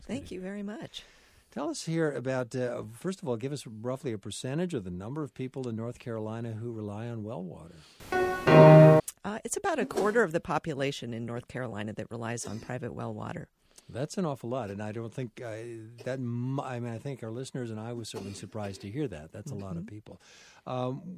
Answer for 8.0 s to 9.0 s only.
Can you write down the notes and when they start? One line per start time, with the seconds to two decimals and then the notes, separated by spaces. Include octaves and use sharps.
8.12 F#4
8.47 C3 D#3 D#4